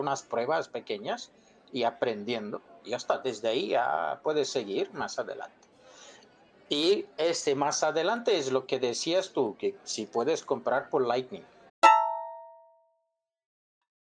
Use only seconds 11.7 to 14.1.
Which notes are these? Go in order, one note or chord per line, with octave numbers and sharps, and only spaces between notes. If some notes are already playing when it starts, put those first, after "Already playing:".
E5 A5 A#5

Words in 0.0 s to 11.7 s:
unas pruebas pequeñas y aprendiendo. Y hasta desde ahí ya puedes seguir más adelante. Y este más adelante es lo que decías tú, que si puedes comprar por Lightning.